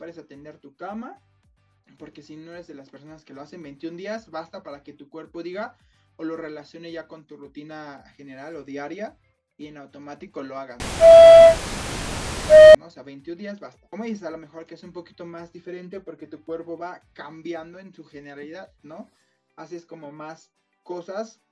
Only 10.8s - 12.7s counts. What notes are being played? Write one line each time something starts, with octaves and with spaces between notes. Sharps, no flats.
E5
D#5